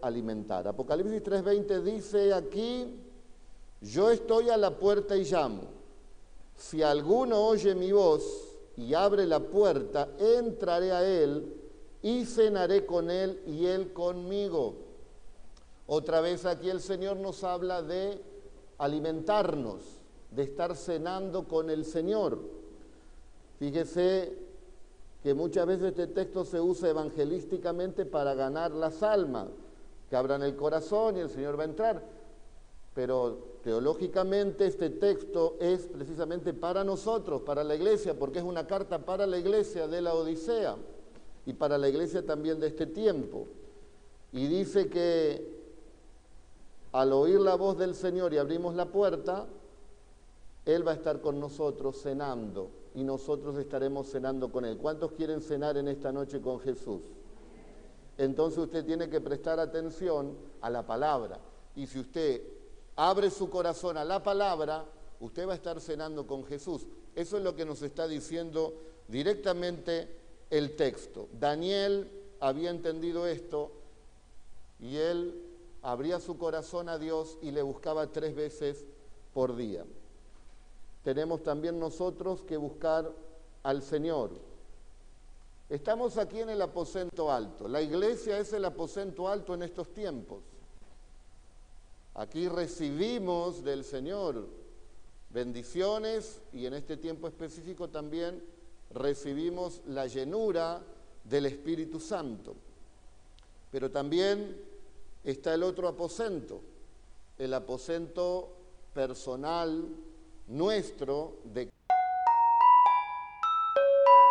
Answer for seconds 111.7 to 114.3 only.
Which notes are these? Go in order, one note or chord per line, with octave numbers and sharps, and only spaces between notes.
F#5
A#5
B5
G#5
E6
C#5
B5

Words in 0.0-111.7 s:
alimentar. Apocalipsis 3:20 dice aquí, yo estoy a la puerta y llamo. Si alguno oye mi voz y abre la puerta, entraré a él y cenaré con él y él conmigo. Otra vez aquí el Señor nos habla de alimentarnos, de estar cenando con el Señor. Fíjese que muchas veces este texto se usa evangelísticamente para ganar las almas, que abran el corazón y el Señor va a entrar. Pero teológicamente este texto es precisamente para nosotros, para la iglesia, porque es una carta para la iglesia de la Odisea y para la iglesia también de este tiempo. Y dice que al oír la voz del Señor y abrimos la puerta, Él va a estar con nosotros cenando y nosotros estaremos cenando con Él. ¿Cuántos quieren cenar en esta noche con Jesús? Entonces usted tiene que prestar atención a la palabra. Y si usted abre su corazón a la palabra, usted va a estar cenando con Jesús. Eso es lo que nos está diciendo directamente el texto. Daniel había entendido esto y él abría su corazón a Dios y le buscaba tres veces por día. Tenemos también nosotros que buscar al Señor. Estamos aquí en el aposento alto. La iglesia es el aposento alto en estos tiempos. Aquí recibimos del Señor bendiciones y en este tiempo específico también recibimos la llenura del Espíritu Santo. Pero también está el otro aposento, el aposento personal nuestro de